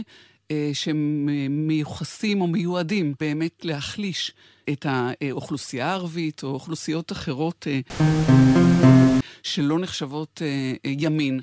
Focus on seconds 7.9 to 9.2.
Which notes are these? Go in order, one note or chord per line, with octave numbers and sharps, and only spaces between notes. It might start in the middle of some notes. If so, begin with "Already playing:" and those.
D#3
C3
F3
C3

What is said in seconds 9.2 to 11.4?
שלא נחשבות ימין.